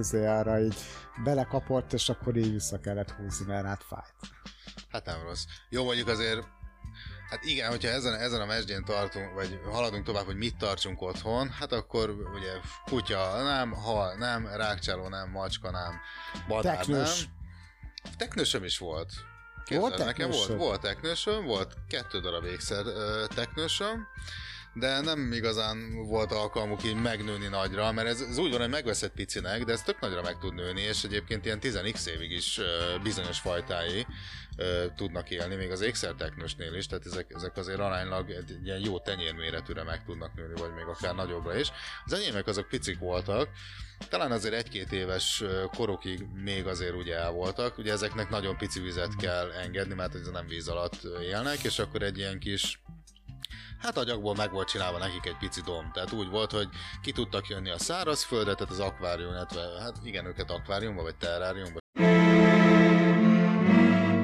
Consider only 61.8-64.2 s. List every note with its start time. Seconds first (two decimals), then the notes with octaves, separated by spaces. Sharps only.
61.98 F3 G#3 E4 A4
63.16 F3 A3
63.62 G#2 F#3 A#3 E4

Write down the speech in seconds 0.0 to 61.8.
azért arra így belekapott, és akkor így vissza kellett húzni, mert hát fájt. Hát nem rossz. Jó, mondjuk azért Hát igen, hogyha ezen, ezen a mesdjén tartunk, vagy haladunk tovább, hogy mit tartsunk otthon, hát akkor ugye kutya nem, hal nem, rákcsáló nem, macska nem, badár Teknős. nem. Teknősöm is volt. Volt Képzeld, nekem volt, volt teknősöm, volt kettő darab ékszer teknősöm, de nem igazán volt alkalmuk így megnőni nagyra, mert ez, ez úgy van, hogy megveszed picinek, de ez tök nagyra meg tud nőni, és egyébként ilyen 10x évig is bizonyos fajtái tudnak élni, még az ékszerteknősnél is, tehát ezek, ezek azért aránylag egy ilyen jó tenyérméretűre meg tudnak nőni, vagy még akár nagyobbra is. Az enyémek azok picik voltak, talán azért egy-két éves korokig még azért ugye el voltak, ugye ezeknek nagyon pici vizet kell engedni, mert ez nem víz alatt élnek, és akkor egy ilyen kis Hát agyagból meg volt csinálva nekik egy pici dom. Tehát úgy volt, hogy ki tudtak jönni a szárazföldre, tehát az akvárium, illetve hát igen, őket akváriumban, vagy terráriumban,